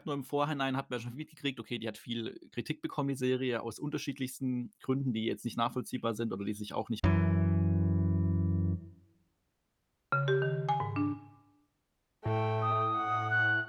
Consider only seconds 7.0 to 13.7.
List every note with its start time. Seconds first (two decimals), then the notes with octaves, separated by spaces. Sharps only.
7.04 F#2 E3
10.12 C#3
10.28 G4
10.42 D#3
10.69 G#5
10.80 G#2
10.96 D4
12.25 A2 A3 G5
12.62 D#6
12.97 F#5
13.30 F#6